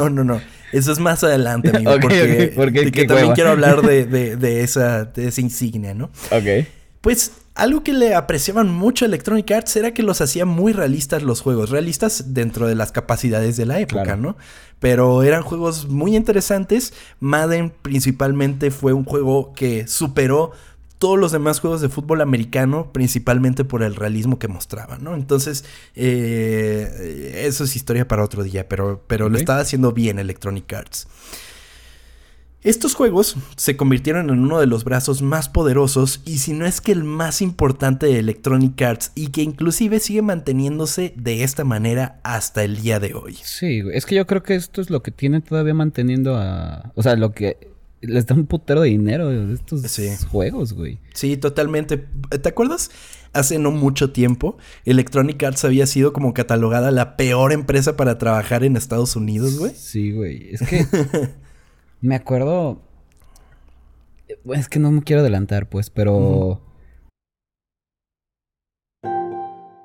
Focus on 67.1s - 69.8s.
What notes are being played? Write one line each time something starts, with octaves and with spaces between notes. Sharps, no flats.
F3 G4 G5
G5